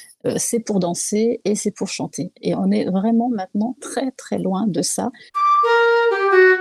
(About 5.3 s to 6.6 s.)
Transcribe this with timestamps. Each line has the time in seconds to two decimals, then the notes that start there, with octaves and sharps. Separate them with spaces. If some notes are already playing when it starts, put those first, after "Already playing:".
5.35 D6
5.63 A#4
6.10 G4
6.31 F#4